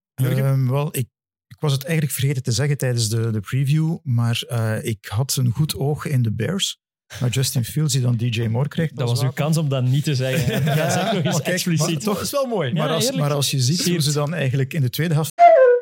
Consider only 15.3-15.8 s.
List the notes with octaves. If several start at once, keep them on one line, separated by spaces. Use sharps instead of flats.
F5
E5
C5
B4